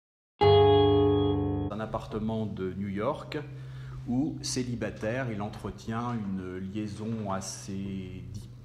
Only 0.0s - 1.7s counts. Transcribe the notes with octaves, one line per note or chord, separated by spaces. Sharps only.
D2 G2 G#4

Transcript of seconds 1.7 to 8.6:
un appartement de New York où, célibataire, il entretient une liaison assez